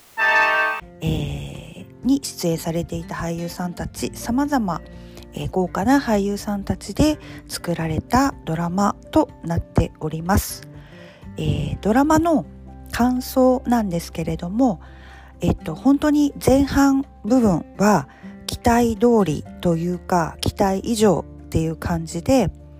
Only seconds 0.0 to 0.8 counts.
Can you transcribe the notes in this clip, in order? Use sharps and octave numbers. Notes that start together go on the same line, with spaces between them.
A3 D#4 G4 A5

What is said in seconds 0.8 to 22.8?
えー、に出演されていた俳優さんたち様々え、豪華な俳優さんたちで作られたドラマとなっております。えー、ドラマの感想なんですけれども、えっと、本当に前半部分は期待通りというか期待以上っていう感じで